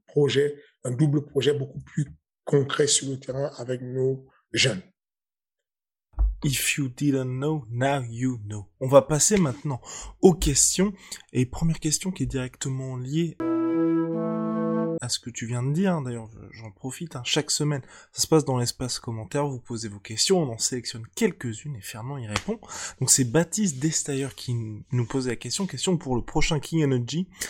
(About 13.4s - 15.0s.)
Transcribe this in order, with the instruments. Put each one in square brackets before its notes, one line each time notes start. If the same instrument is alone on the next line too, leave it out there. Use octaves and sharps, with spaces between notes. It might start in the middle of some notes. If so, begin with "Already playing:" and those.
Already playing: [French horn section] B2 [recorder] E4
[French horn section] E3
[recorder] A3
[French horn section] E3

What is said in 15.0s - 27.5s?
à ce que tu viens de dire. D'ailleurs, j'en profite. Hein. Chaque semaine, ça se passe dans l'espace commentaire. Vous posez vos questions. On en sélectionne quelques-unes et Fernand y répond. Donc c'est Baptiste Destayer qui nous pose la question. Question pour le prochain King Energy.